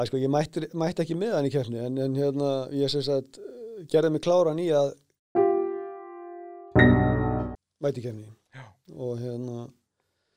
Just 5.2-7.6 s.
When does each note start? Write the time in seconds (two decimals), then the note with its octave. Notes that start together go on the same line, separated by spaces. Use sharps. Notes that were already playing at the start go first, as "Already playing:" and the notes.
5.35 F4 G4
6.76 B1 G2 B2 A#6